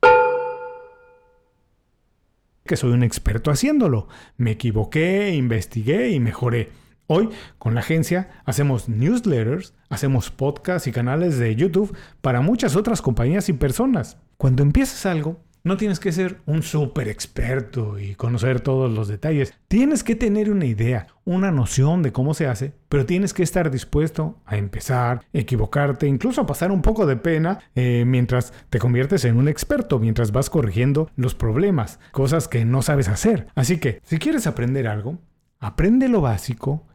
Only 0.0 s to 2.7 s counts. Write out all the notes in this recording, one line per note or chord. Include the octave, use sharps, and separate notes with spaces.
B4 A5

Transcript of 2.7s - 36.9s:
que soy un experto haciéndolo. Me equivoqué, investigué y mejoré. Hoy, con la agencia, hacemos newsletters, hacemos podcasts y canales de YouTube para muchas otras compañías y personas. Cuando empiezas algo, no tienes que ser un súper experto y conocer todos los detalles. Tienes que tener una idea, una noción de cómo se hace, pero tienes que estar dispuesto a empezar, equivocarte, incluso a pasar un poco de pena eh, mientras te conviertes en un experto, mientras vas corrigiendo los problemas, cosas que no sabes hacer. Así que, si quieres aprender algo, aprende lo básico